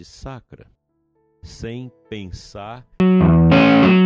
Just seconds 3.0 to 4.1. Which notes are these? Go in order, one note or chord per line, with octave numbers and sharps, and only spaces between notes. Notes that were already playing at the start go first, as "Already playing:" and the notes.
Already playing: F#3
E2
A3 C#4 C#5
F#3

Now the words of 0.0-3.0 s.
sacra, sem pensar